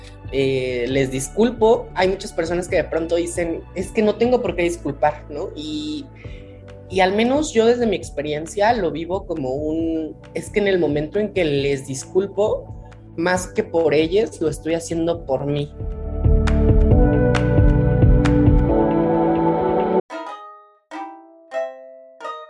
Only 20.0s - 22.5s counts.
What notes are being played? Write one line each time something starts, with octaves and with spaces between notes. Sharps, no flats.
B3 D#4 E4 A#4
G#4 D#5
D#4 E4 G4
C4 E5
A#4 D#5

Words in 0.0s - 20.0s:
eh, les disculpo. Hay muchas personas que de pronto dicen, es que no tengo por qué disculpar, ¿no? Y y al menos yo desde mi experiencia lo vivo como un, es que en el momento en que les disculpo, más que por ellos, lo estoy haciendo por mí.